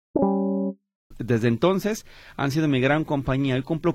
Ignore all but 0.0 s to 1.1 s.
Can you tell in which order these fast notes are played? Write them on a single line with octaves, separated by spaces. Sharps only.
D4 C#4 G3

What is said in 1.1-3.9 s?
desde entonces han sido mi gran compañía. Hoy cumplo